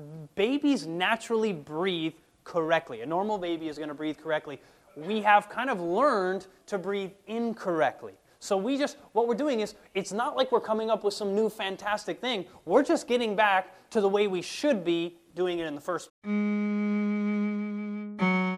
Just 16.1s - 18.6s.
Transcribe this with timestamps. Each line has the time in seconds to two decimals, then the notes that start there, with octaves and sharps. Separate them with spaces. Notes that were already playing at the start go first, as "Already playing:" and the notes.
16.25 G#3
18.18 F#3